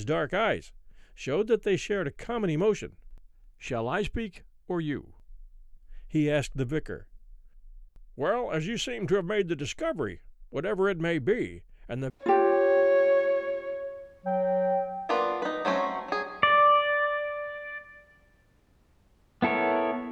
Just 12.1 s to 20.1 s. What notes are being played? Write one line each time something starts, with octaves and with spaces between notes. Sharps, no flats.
F4 G4 C#5
F#3 G5
A#3 B3 D4 F4 B4
D#4 B4
F#3 A3 C4 C#4 F#4
F#3 G#4
D5
B3 E4 A4 A#4 C#5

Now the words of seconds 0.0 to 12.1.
dark eyes showed that they shared a common emotion. Shall I speak, or you? He asked the vicar. Well, as you seem to have made the discovery, whatever it may be, and the